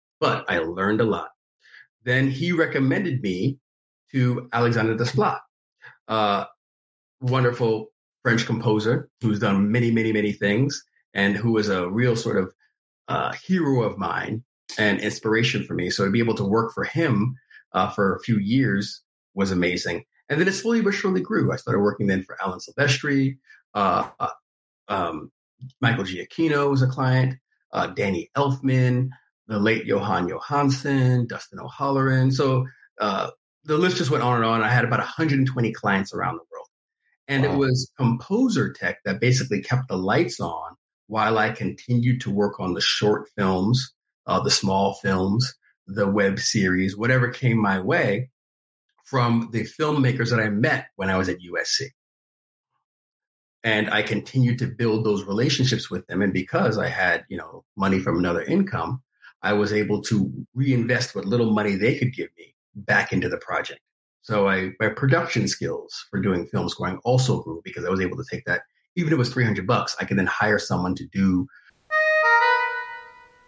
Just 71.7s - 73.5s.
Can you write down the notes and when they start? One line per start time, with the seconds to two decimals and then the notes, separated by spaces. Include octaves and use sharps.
71.92 D#5
72.24 A#4
72.41 B4